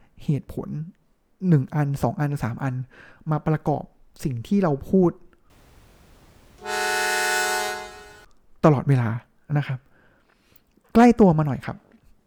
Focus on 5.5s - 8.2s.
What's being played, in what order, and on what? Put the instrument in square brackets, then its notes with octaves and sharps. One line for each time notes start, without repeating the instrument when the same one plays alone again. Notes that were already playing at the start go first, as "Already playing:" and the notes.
[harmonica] G#3 F#4 A4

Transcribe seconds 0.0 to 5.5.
เหตุผล 1 อัน 2 อัน 3 อัน มาประกอบสิ่งที่เราพูด